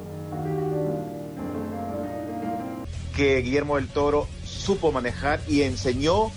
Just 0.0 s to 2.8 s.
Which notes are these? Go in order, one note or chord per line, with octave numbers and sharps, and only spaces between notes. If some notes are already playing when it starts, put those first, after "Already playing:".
Already playing: F#1 F#2 D#3
D#2 D#3 F#4
G4
F#4
D4
C2 A#2
F#1 F#2 D3 C4
A3
A#3
C2 A#2 D4
D#4
A#3
C2 A#2 A#3
C4